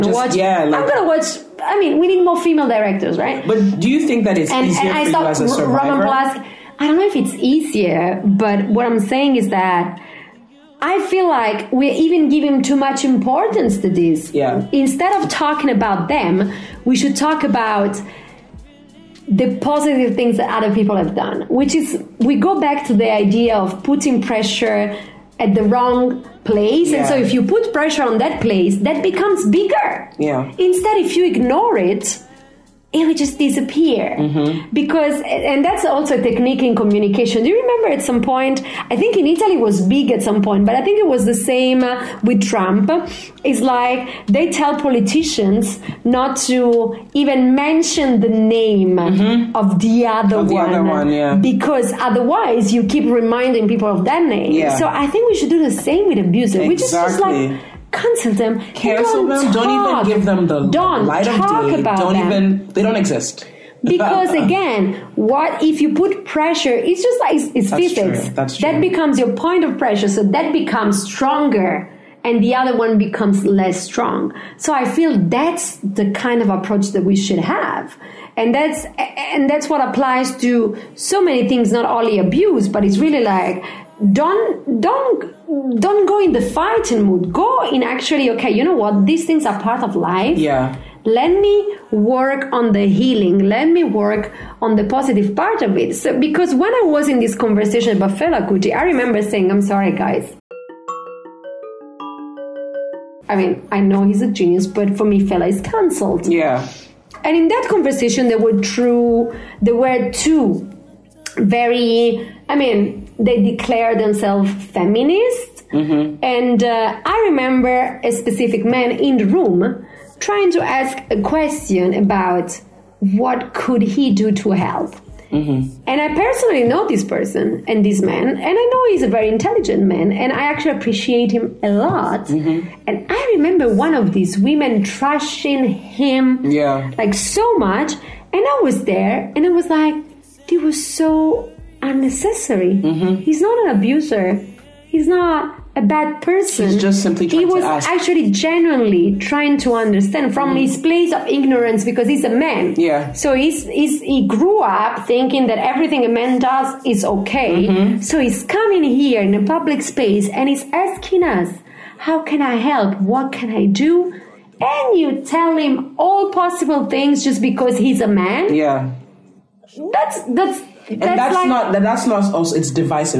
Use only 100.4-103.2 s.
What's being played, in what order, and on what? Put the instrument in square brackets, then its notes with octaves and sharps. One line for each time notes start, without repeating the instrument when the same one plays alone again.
[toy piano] B4
E4
B4 C#6 E6
B4
E4
C#5
A4
D4
D4 B5 D6
D4
C#5
C#5
C#5
E4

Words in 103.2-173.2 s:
I mean i know he's a genius but for me Fela is cancelled. Yeah. and in that conversation there were true there were two very i mean they declare themselves feminist and uh, i remember a specific man in the room trying to ask a question about what could he do to help and I personally know this person and this man, and I know he's a very intelligent man, and I actually appreciate him a lot. And I remember one of these women trashing him Yeah. like so much, and I was there, and I was like, it was so unnecessary. Mm-hmm. He's not an abuser. He's not a bad person. He's just simply he was actually genuinely trying to understand from his place of ignorance because he's a man. Yeah. So he's, he's he grew up thinking that everything a man does is okay. Mm-hmm. So he's coming here in a public space and he's asking us, "How can I help? What can I do?" And you tell him all possible things just because he's a man. Yeah. That's that's And that's, like, not that- that's not also it's divisive.